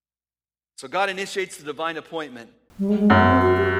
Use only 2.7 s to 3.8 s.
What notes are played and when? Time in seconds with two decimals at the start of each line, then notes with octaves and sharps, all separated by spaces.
2.79 G3
2.89 G#3
2.99 G#3
3.10 F#2 A3
3.20 B3
3.31 C4
3.42 F#4
3.57 G4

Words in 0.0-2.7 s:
So God initiates the divine appointment.